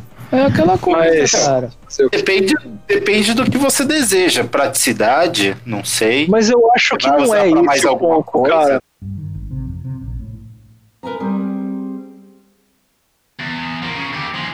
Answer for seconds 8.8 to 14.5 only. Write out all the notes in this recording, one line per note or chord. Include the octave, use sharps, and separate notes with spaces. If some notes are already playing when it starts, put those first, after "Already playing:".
G2
D#3
G#1
C3
F2
C3
A#1
A2
A#4 B4 G#5 A#5
G3 C4 G#4
E2
F3 A#3
C#3
D#2 G4
F3 G#3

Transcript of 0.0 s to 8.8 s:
É aquela coisa, Mas- cara. Seu- Depende, depende do que você deseja. Praticidade, não sei. Mas eu acho que não é mais isso o alguma coisa, cara.